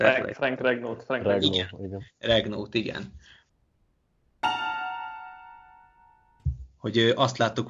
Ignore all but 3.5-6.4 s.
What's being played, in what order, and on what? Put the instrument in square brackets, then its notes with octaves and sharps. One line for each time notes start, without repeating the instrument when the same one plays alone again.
[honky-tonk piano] F#5 A5 A#5 F6 F7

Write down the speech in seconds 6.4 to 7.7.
hogy azt láttuk